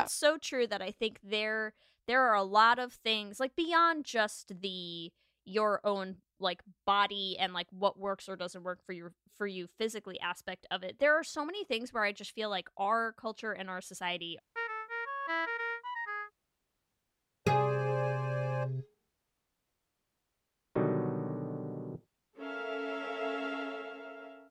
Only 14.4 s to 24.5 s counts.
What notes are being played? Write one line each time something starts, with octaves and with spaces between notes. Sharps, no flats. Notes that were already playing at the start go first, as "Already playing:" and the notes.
A#4
A4
A#4
C#5
E4
A#4
A#4
B5
A#5
G#4
C3 G#4 C5 D5 G#5
B2 D3 D#3 F#3 G3 D#4
C#4 A4 A#4 E5 F5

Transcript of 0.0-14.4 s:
it's so true that I think there there are a lot of things like beyond just the your own like body and like what works or doesn't work for you for you physically aspect of it. There are so many things where I just feel like our culture and our society